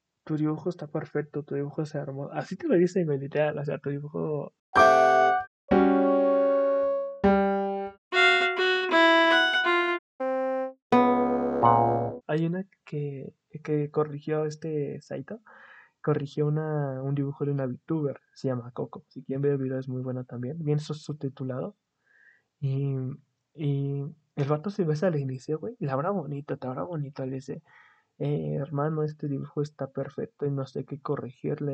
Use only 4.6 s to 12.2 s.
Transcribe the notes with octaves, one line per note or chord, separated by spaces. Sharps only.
C3 A3 F#5 D6 G6
G3 C#4 F#4 C#5
G3
F#4 F5
F#4
E4
F#5
F4
C4
C#2 B3
A#2 F#5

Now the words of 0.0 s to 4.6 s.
tu dibujo está perfecto, tu dibujo es hermoso. Así te lo dicen, güey, literal. O sea, tu dibujo.